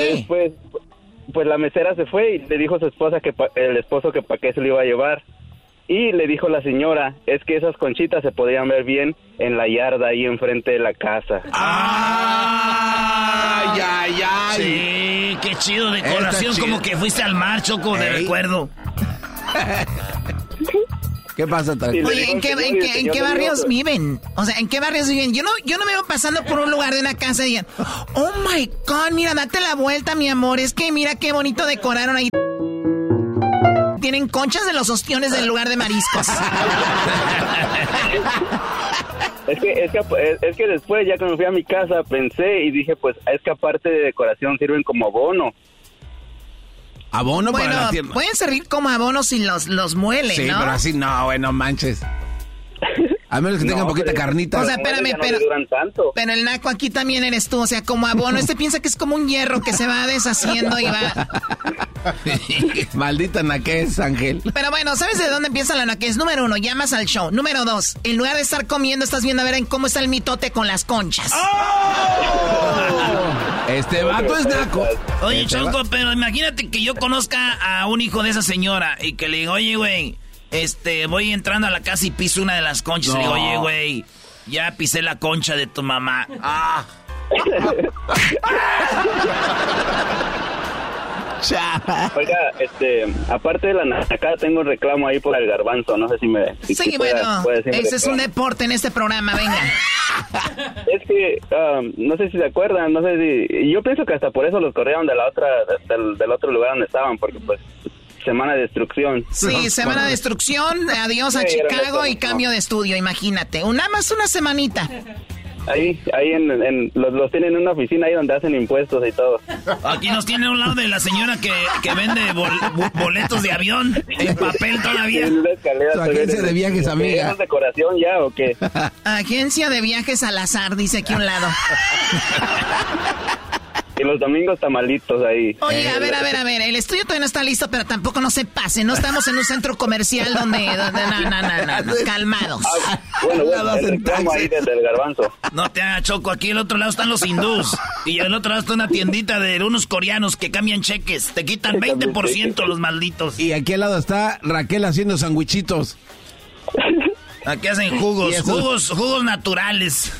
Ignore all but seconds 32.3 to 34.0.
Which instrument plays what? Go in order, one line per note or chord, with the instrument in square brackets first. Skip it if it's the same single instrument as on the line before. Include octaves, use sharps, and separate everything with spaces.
[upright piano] E3 C#5
E3
E3
A#2
A#2
G5
F#5
A#2 F5
E5